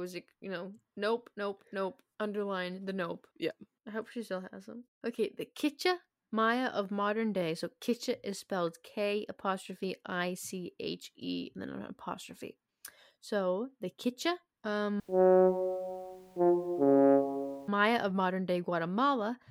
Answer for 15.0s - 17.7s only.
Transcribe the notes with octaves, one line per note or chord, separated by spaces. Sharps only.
F#3
F3
C#3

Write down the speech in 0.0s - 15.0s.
was like, you know, nope, nope, nope. Underline the nope. Yeah. I hope she still has them. Okay, the Kitcha Maya of modern day. So Kitcha is spelled K apostrophe I C H E and then an apostrophe. So the Kitcha um,